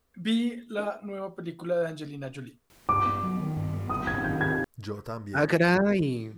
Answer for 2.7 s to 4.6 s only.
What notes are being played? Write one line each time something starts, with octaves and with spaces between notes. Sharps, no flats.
G2 D6
B3
F#3
D#3
G2
B3
F#1 D#6
F#1 G#6
D#3 G6
G#6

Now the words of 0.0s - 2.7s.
Vi la nueva película de Angelina Jolie.